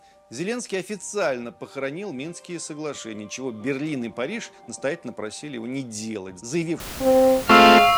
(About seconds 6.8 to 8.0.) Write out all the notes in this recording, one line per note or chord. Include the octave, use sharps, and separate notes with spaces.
C4
G#3 A3 C4 F4 F5 C#6 E6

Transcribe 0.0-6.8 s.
Зеленский официально похоронил Минские соглашения, чего Берлин и Париж настоятельно просили его не делать, заявив,